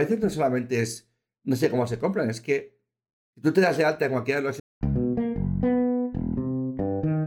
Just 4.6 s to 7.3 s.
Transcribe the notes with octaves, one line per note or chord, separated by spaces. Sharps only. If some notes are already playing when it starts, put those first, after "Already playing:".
C#2
B2
A#3
F#1
B3
E1
C3
G2
D#3